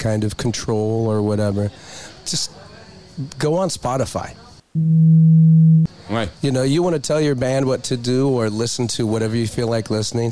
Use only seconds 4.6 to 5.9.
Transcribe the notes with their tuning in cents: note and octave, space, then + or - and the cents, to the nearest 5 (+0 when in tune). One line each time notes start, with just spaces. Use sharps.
E3 -40